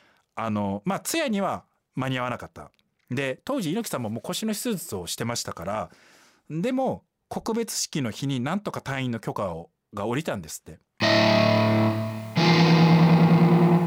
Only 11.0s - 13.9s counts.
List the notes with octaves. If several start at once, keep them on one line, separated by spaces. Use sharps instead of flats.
A2 D#5 E5
E3 F3 A#3 D#4 F4